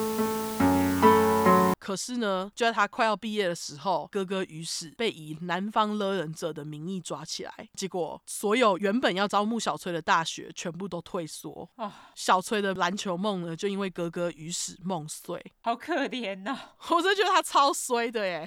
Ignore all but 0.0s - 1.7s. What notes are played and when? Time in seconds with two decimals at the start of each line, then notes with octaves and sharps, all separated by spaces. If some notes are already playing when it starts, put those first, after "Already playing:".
Already playing: A3
0.18 A3
0.60 F#2
1.02 A3 B5
1.45 F#3 C6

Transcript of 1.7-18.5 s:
可是呢，就在他快要毕业的时候，哥哥于史被以南方勒人者的名义抓起来，结果所有原本要招募小崔的大学全部都退缩。哦，小崔的篮球梦呢，就因为哥哥于史梦碎，好可怜哦。我真觉得他超衰的耶。